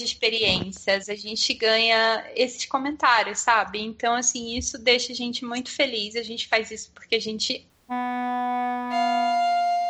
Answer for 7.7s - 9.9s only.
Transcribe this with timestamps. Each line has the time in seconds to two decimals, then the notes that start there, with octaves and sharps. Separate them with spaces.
7.90 B3
8.91 F5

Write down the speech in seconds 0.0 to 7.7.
de experiências, a gente ganha esses comentários, sabe? Então, assim, isso deixa a gente muito feliz. A gente faz isso porque a gente